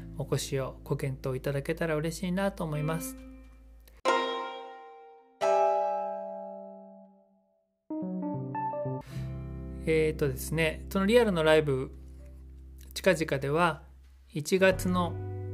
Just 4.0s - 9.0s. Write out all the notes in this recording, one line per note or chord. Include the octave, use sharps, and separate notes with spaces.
C4 A#4
G3 E5 G#5
D#4
F#3
D4
C3
A5
D5
C3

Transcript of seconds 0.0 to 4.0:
お越しをご検討いただけたら嬉しいなと思います。